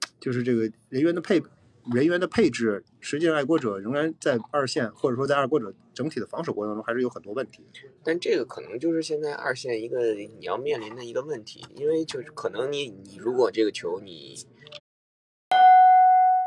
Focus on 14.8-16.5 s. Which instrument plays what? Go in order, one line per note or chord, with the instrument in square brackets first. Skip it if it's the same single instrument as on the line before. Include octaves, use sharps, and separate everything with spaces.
[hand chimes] F#5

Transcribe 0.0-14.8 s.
就是这个人员的配。人员的配置，实际上爱国者仍然在二线，或者说在爱国者整体的防守过程中还是有很多问题。但这个可能就是现在二线一个你要面临的一个问题，因为就是可能你你如果这个球你。